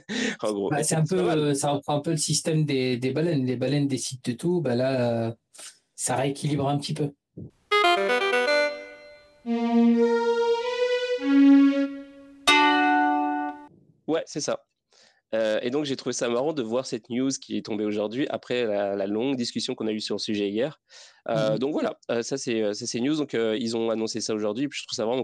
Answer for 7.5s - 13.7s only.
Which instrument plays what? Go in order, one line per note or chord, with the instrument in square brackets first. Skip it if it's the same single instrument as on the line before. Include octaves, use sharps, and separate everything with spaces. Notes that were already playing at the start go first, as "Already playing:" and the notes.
[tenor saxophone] G#4
F4
G3
B3
G4
B3
D4
[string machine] A#3
A#4
B4
C#4
[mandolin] D4 F#4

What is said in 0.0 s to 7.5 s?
en gros. Bah, c'est un peu, ça reprend un peu le système des, des baleines. Les baleines décident de tout. Bah là, ça rééquilibre un petit peu.